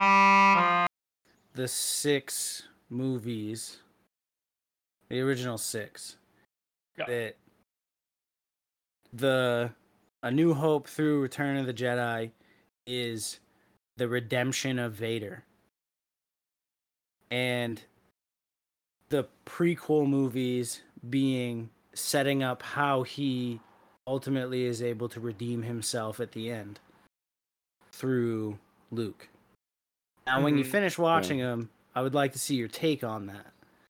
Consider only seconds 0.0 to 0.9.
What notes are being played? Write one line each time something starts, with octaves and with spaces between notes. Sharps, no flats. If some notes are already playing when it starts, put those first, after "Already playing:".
Already playing: G3
F3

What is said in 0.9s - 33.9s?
the six movies, the original six, Yeah. that the A New Hope through Return of the Jedi is the redemption of Vader. And the prequel movies being setting up how he ultimately is able to redeem himself at the end through Luke. Now, when you Mhm. finish watching them, I would like to see your take on that